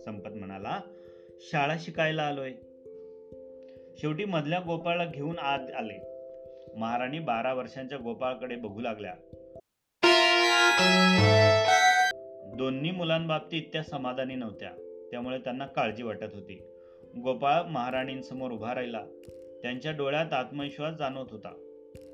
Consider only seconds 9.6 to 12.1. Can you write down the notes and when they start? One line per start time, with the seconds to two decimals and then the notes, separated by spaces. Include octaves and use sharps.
10.04 F4 A#4 E5
10.40 G#5 B6
10.79 F#3 E5
11.18 G#2 A4
11.68 F#5 G6 B6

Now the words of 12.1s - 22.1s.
दोन्ही मुलांबाबतीत त्या समाधानी नव्हत्या. त्यामुळे त्यांना काळजी वाटत होती. गोपाळ महाराणींसमोर उभा राहिला. त्यांच्या डोळ्यात आत्मविश्वास जाणवत होता.